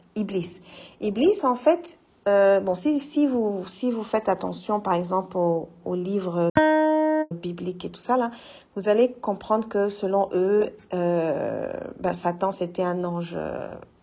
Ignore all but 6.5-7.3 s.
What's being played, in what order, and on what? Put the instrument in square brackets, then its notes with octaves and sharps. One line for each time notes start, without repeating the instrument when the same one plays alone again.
[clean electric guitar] D#4